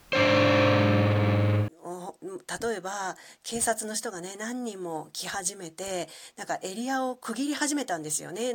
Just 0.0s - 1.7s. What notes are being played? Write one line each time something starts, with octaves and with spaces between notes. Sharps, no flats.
G#2 D4 C5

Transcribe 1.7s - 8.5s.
例えば警察の人がね何人も来始めてなんかエリアを区切り始めたんですよね。